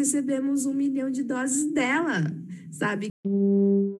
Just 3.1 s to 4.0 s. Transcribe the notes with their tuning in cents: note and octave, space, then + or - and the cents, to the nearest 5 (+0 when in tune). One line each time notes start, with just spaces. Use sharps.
G3 +20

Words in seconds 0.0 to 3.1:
recebemos um milhão de doses dela. Sabe